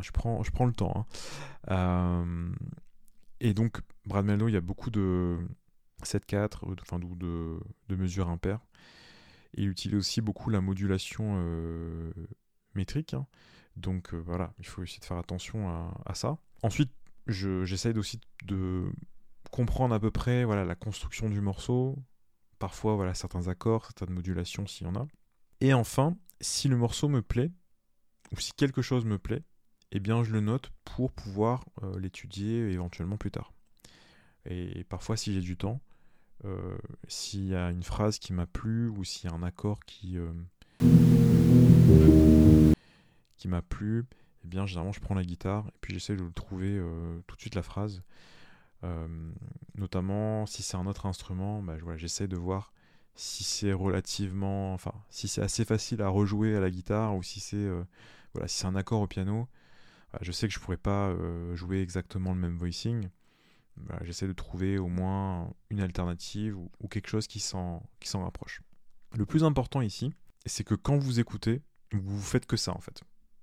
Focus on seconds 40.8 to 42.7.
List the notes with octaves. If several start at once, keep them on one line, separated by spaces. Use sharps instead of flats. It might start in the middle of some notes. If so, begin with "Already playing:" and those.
Already playing: E2 B2 A#3
E1
A#3
E2
B2
E1
D#2
D#3
A#3
D#2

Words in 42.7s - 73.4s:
qui m'a plu, eh bien généralement je prends la guitare et puis j'essaie de trouver tout de suite la phrase. notamment si c'est un autre instrument, bah, j'essaie de voir si c'est relativement, enfin, si c'est assez facile à rejouer à la guitare ou si c'est, euh, voilà, si un accord au piano. je sais que je pourrais pas euh, jouer exactement le même voicing. J'essaie de trouver au moins une alternative ou, quelque chose qui s'en, qui s'en rapproche. Le plus important ici, c'est que quand vous écoutez, vous faites que ça en fait.